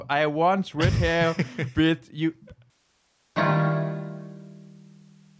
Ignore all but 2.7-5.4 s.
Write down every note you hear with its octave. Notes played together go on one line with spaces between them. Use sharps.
D#3 G3 A3 E4 F4